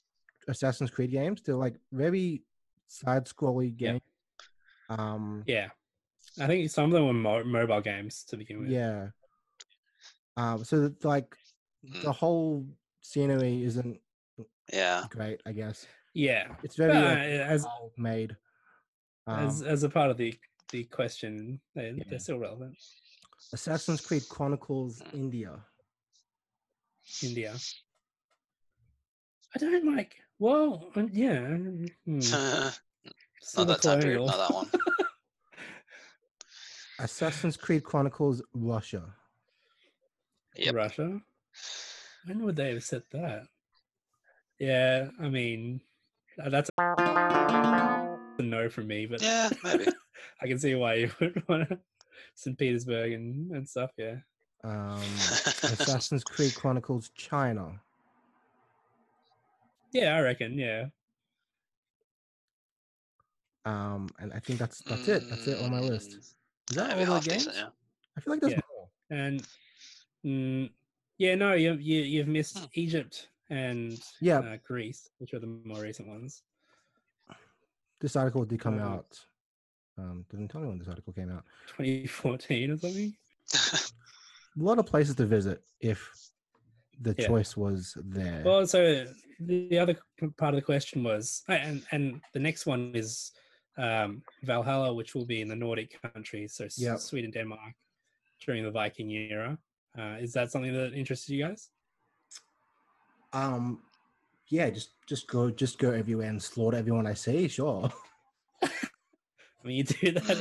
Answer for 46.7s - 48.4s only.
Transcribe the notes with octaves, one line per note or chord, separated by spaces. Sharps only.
F3
F3 F4
D#4
F3
D3 F4 F#4
A#3
D3
A#3
F3
B3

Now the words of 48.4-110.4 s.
a no from me, but Yeah, maybe. I can see why you would want to St. Petersburg and, and stuff. Yeah. Um, Assassin's Creed Chronicles China. Yeah, I reckon. Yeah. Um, and I think that's that's it. That's it on my list. Mm, Is that all the games? decent, yeah. I feel like there's Yeah. more. And mm, yeah, no, you, you, you've missed Hmm. Egypt and Yeah. uh, Greece, which are the more recent ones. This article did come Uh, out. Um, doesn't tell me when this article came out. 2014 or something. A lot of places to visit if the Yeah. choice was there. Well, so the other part of the question was, and and the next one is um, Valhalla, which will be in the Nordic countries, so Yep. Sweden, Denmark, during the Viking era. Uh, is that something that interested you guys? Um, yeah, just just go just go everywhere and slaughter everyone I see. Sure. I mean, you do that